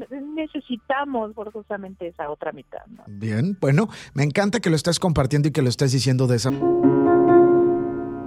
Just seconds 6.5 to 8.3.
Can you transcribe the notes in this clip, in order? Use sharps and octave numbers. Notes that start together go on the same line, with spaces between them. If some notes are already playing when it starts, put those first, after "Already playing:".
Already playing: C#3
F4
C#3
F4
F4